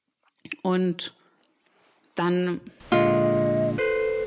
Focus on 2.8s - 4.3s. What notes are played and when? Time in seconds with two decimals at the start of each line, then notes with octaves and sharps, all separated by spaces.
2.92 A#2 D3 G#3 F4 D#5
3.78 A4 B4 C5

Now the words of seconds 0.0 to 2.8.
und dann